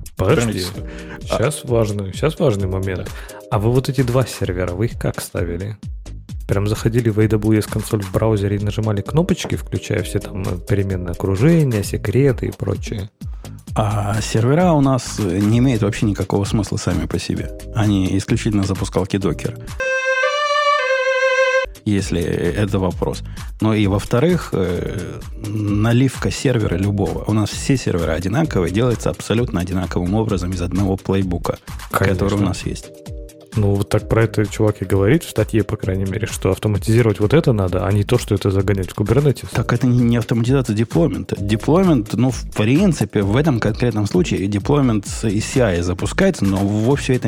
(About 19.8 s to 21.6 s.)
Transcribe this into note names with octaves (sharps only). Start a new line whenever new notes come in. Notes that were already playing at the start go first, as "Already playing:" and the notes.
Already playing: C5
D5
C5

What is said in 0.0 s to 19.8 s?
Подожди. Сейчас, а... важный, сейчас важный момент. Да. А вы вот эти два сервера, вы их как ставили? Прям заходили в AWS консоль в браузере и нажимали кнопочки, включая все там э, переменные окружения, секреты и прочее. А сервера у нас не имеют вообще никакого смысла сами по себе. Они исключительно запускалки докер,